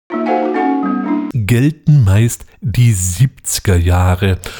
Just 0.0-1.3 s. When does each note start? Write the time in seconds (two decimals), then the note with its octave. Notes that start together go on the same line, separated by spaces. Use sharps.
0.10 A#3 D#4 F4
0.26 F#4 A4 C5 F5 F#5 G#5
0.43 D#4 F#4
0.54 C#4 A4 F#5 C#6
0.83 G3 B3
1.04 A#3 D4 E4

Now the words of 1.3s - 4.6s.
gelten meist die 70er Jahre.